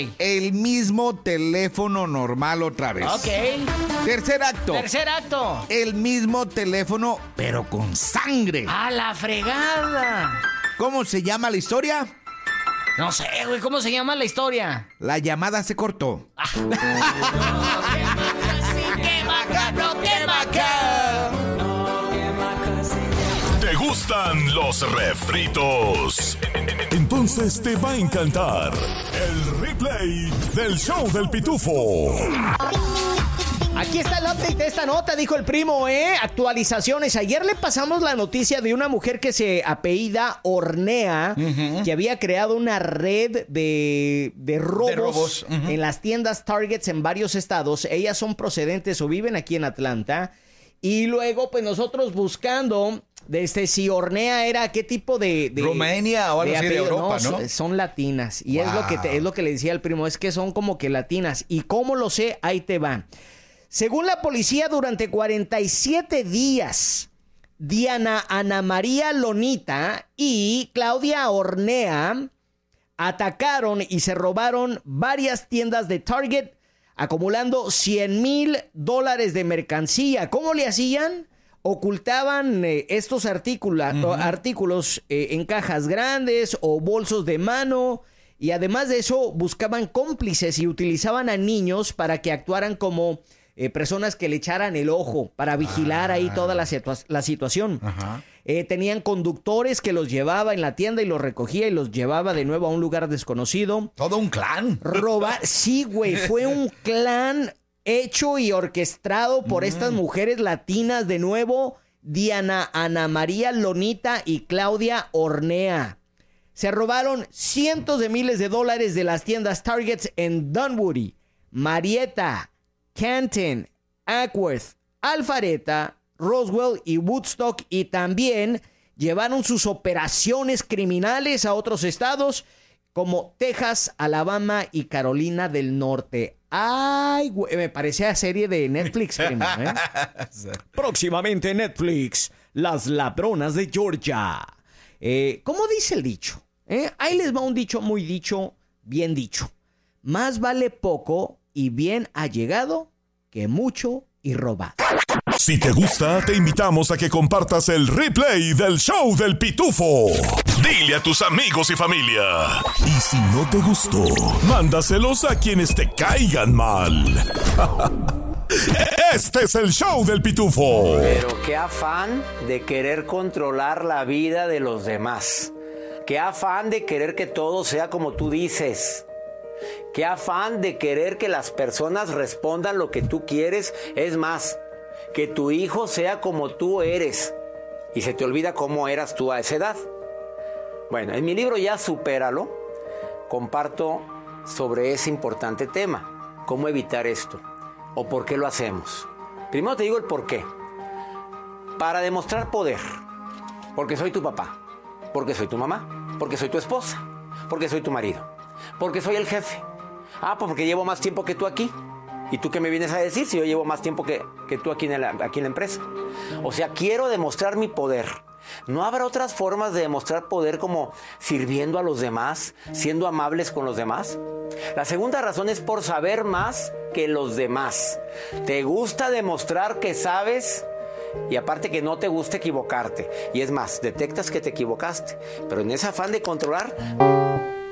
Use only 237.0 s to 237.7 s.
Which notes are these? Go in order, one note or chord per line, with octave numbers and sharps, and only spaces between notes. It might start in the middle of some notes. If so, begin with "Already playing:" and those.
Already playing: C#3 G4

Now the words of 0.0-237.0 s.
El mismo teléfono normal otra vez. Ok. Tercer acto. Tercer acto. El mismo teléfono pero con sangre. ¡A la fregada! ¿Cómo se llama la historia? No sé, güey, ¿cómo se llama la historia? La llamada se cortó. ¡Qué macano, qué macano! ¿Te gustan los refritos? Entonces te va a encantar el replay del show del pitufo. Aquí está el update de esta nota, dijo el primo, ¿eh? Actualizaciones. Ayer le pasamos la noticia de una mujer que se apellida Ornea, que había creado una red de, de robos, en las tiendas Targets en varios estados. Ellas son procedentes o viven aquí en Atlanta. Y luego, pues nosotros buscando desde si Ornea era qué tipo de... de Rumania o algo así de Europa, ¿no? son- Son latinas. Y es lo que te- es lo que le decía al primo, es que son como que latinas. ¿Y cómo lo sé? Ahí te va. Según la policía, durante 47 días, Diana Ana María Lonita y Claudia Ornea atacaron y se robaron varias tiendas de Target, acumulando 100 mil dólares de mercancía. ¿Cómo le hacían? Ocultaban eh, estos artículos eh, en cajas grandes o bolsos de mano. Y además de eso, buscaban cómplices y utilizaban a niños para que actuaran como eh, personas que le echaran el ojo, para vigilar ahí toda la, situa- la situación. Ajá. Eh, tenían conductores que los llevaba en la tienda y los recogía y los llevaba de nuevo a un lugar desconocido. Todo un clan. Robar, sí, güey, fue un clan hecho y orquestado por estas mujeres latinas de nuevo, Diana Ana María Lonita y Claudia Ornea. Se robaron cientos de miles de dólares de las tiendas Targets en Dunwoody, Marietta, Canton, Ackworth, Alpharetta, Roswell y Woodstock y también llevaron sus operaciones criminales a otros estados como Texas, Alabama y Carolina del Norte. Ay, güey, me parecía serie de Netflix, primo, ¿eh? Próximamente en Netflix, Las Ladronas de Georgia. Eh, ¿Cómo dice el dicho? ¿Eh? Ahí les va un dicho muy dicho, bien dicho. Más vale poco y bien allegado que mucho y robado. Si te gusta, te invitamos a que compartas el replay del show del pitufo. Dile a tus amigos y familia. Y si no te gustó, mándaselos a quienes te caigan mal. Este es el show del pitufo. Pero qué afán de querer controlar la vida de los demás. Qué afán de querer que todo sea como tú dices. Qué afán de querer que las personas respondan lo que tú quieres. Es más, que tu hijo sea como tú eres. Y se te olvida cómo eras tú a esa edad. Bueno, en mi libro ya supéralo. Comparto sobre ese importante tema. ¿Cómo evitar esto? ¿O por qué lo hacemos? Primero te digo el por qué. Para demostrar poder. Porque soy tu papá. Porque soy tu mamá. Porque soy tu esposa. Porque soy tu marido. Porque soy el jefe. Ah, pues porque llevo más tiempo que tú aquí. ¿Y tú qué me vienes a decir si yo llevo más tiempo que, que tú aquí en, la, aquí en la empresa? O sea, quiero demostrar mi poder. ¿No habrá otras formas de demostrar poder como sirviendo a los demás, siendo amables con los demás? La segunda razón es por saber más que los demás. ¿Te gusta demostrar que sabes? Y aparte que no te gusta equivocarte. Y es más, detectas que te equivocaste. Pero en ese afán de controlar,